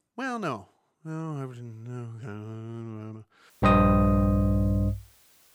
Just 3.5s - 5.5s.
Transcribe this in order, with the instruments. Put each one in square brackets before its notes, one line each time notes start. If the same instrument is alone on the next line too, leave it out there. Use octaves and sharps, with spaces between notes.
[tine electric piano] A#1 G2 C5 D#5 D#6